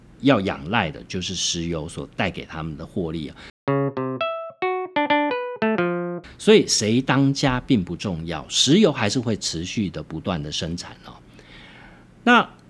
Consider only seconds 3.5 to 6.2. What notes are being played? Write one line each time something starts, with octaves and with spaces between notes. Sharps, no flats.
C#3
C3
E5
F#4
D4
D4
B4
A3
F3